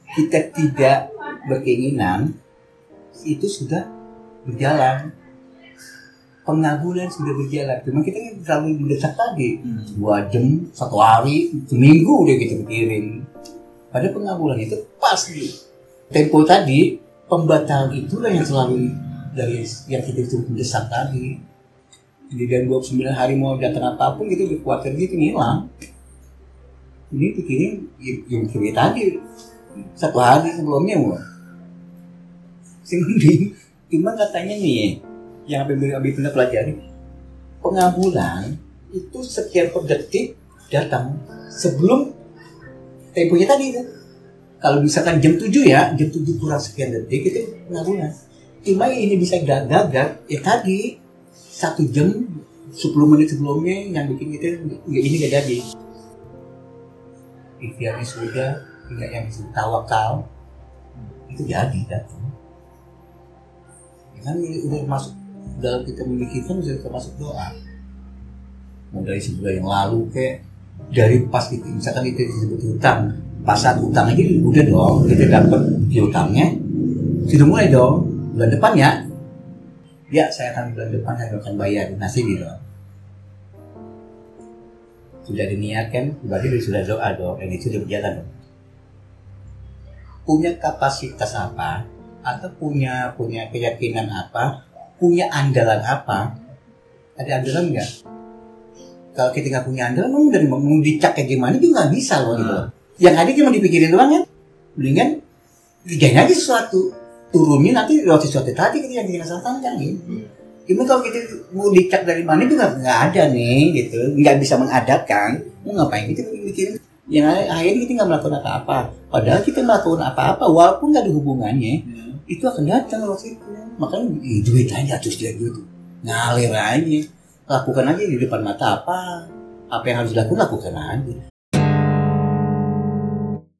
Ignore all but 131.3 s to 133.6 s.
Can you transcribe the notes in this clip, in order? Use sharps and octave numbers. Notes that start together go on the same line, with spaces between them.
G2 D3 G#3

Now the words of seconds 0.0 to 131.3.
kita tidak berkeinginan itu sudah berjalan. Pengabulan sudah berjalan. Cuma kita kan terlalu mendesak tadi. Dua jam satu hari seminggu udah kita pikirin. Pada pengabulan itu pasti tempo tadi pembatal itulah yang selalu dari yang kita itu mendesak tadi. Jadi dan 29 hari mau datang apa pun gitu di kuarter gitu ngilang ini pikirin yang yang tadi satu hari sebelumnya mau. Sih cuma katanya nih yang Habib Habib pernah pelajari pengabulan itu sekian per detik datang sebelum temponya tadi itu. Kalau misalkan jam 7 ya jam 7 kurang sekian detik itu pengabulan cuma ini bisa gagal ya tadi satu jam 10 menit sebelumnya yang bikin kita nggak ini gak jadi. Ikhtiarnya sudah tidak yang disebut tawakal itu jadi datang ya kan udah masuk dalam kita memikirkan bisa termasuk doa. Mau dari yang lalu kayak dari pas itu misalkan itu disebut hutang pas saat hutang aja udah dong kita dapat hutangnya sudah mulai dong bulan depan ya ya saya akan bulan depan saya akan bayar nasi gitu sudah diniatkan berarti sudah doa dong itu sudah berjalan dong. Punya kapasitas apa atau punya punya keyakinan apa punya andalan apa ada andalan nggak? Kalau kita nggak punya andalan mau dari mau dicak kayak gimana juga nggak bisa loh gitu. Loh yang ada cuma dipikirin doang ya mendingan kerjain aja sesuatu turunnya nanti lewat sesuatu tadi kita yang kita kan? Gitu cuma kalau kita mau dicak dari mana juga nggak ada nih gitu. Nggak bisa mengadapkan mau ngapain kita mikirin yang akhirnya kita nggak melakukan apa-apa. Padahal kita melakukan apa-apa walaupun nggak ada hubungannya itu akan datang waktu itu makanya ih, duit aja terus dia gitu. Ngalir aja. Lakukan aja di depan mata apa? Apa yang harus dilakukan lakukan aja.